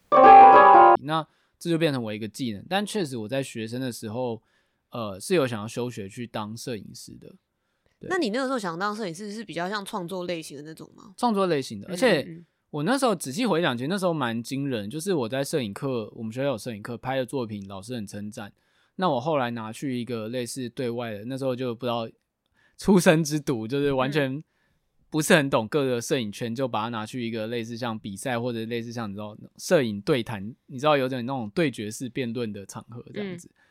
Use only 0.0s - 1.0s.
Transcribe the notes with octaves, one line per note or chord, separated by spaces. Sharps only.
C4 C#5 D5
G4 A4 G#5
A#4 B4
G3 G#4 C#5
F4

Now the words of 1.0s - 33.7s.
嗯嗯嗯，那这就变成我一个技能。但确实我在学生的时候，呃，是有想要休学去当摄影师的。那你那个时候想当摄影师，是比较像创作类型的那种吗？创作类型的，而且。我那时候仔细回想，其实那时候蛮惊人，就是我在摄影课，我们学校有摄影课拍的作品，老师很称赞。那我后来拿去一个类似对外的，那时候就不知道出生之犊，就是完全不是很懂各个摄影圈，就把它拿去一个类似像比赛或者类似像你知道摄影对谈，你知道有点那种对决式辩论的场合这样子